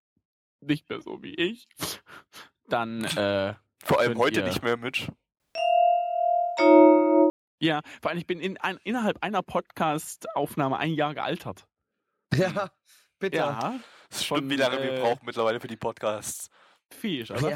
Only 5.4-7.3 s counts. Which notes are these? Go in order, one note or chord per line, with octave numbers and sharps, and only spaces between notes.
E5 F5
D#4 F4 C#5 E5 A#5